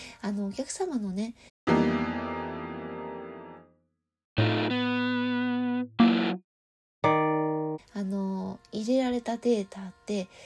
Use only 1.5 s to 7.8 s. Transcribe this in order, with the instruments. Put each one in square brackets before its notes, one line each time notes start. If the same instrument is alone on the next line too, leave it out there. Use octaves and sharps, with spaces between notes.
[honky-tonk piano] F2 E3 G3 A#3 B3 D#4
[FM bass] A2 [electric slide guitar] A3 D#4 F4
[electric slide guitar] B3
[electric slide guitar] F#3 E4 F4 [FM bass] A#3
[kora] D#3 D5